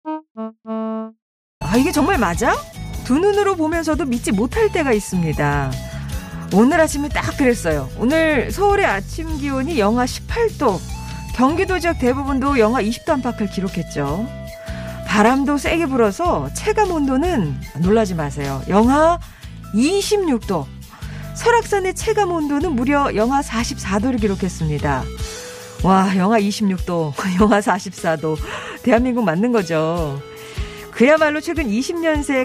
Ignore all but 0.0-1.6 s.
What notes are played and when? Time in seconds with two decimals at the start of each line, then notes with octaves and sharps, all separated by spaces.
0.06 D#4
0.37 A3
0.67 A3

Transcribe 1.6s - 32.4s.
아 이게 정말 맞아? 두 눈으로 보면서도 믿지 못할 때가 있습니다. 오늘 아침에 딱 그랬어요. 오늘 서울의 아침 기온이 영하 18도, 경기도 지역 대부분도 영하 20도 안팎을 기록했죠. 바람도 세게 불어서 체감 온도는 놀라지 마세요. 영하 26도. 설악산의 체감 온도는 무려 영하 44도를 기록했습니다. 와, 영하 26도, 영하 44도. 대한민국 맞는 거죠. 그야말로 최근 20년 새